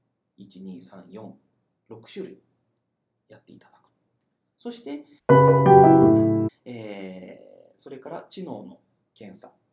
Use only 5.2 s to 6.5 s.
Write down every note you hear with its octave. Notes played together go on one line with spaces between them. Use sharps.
C#3 B4 B5
B4 B5
F#3 G4 G5
E4 E5
A2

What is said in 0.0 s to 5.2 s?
12346種類やっていただく。そして、